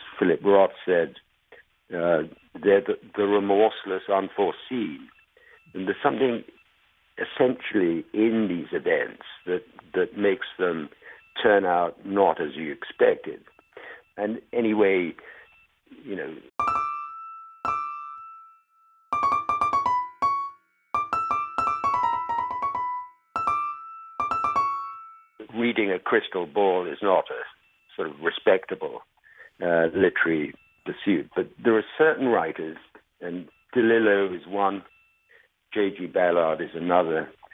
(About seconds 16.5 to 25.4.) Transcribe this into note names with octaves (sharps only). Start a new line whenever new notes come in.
D6
E6
D6
E6
D6
D6
C#6
D6
D6
D6
C#6
B5
C#6
D6
E6
D6
E6
D6
C#6
B5
A#5
B5
A#5
B5
B5
C#6
B5
E6
D6
D6
E6
D6
C#6